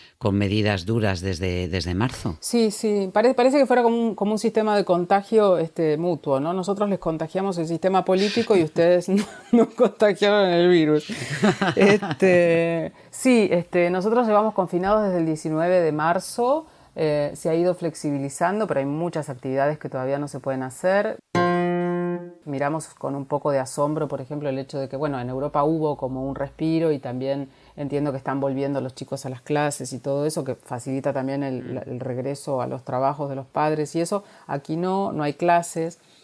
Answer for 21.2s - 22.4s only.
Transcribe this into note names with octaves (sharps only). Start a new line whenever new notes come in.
F3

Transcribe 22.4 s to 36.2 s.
Miramos con un poco de asombro, por ejemplo, el hecho de que, bueno, en Europa hubo como un respiro y también entiendo que están volviendo los chicos a las clases y todo eso, que facilita también el, el regreso a los trabajos de los padres y eso. Aquí no, no hay clases